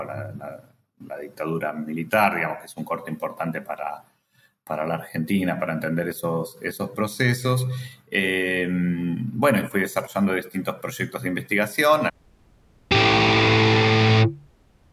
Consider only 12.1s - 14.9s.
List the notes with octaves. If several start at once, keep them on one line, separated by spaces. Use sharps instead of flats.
A2 G4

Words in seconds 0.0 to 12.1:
o la, la dictadura militar, digamos que es un corte importante para, para la Argentina, para entender esos, esos procesos. Eh, bueno, fui desarrollando distintos proyectos de investigación,